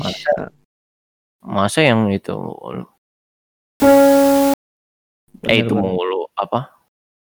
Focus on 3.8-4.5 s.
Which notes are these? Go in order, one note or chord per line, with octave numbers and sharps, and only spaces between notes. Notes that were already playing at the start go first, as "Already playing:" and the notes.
C#4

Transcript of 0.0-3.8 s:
Masa, masa yang itu mulu.